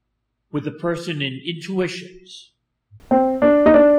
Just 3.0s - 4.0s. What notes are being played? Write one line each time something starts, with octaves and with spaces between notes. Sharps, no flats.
C4
D4
D#4
D4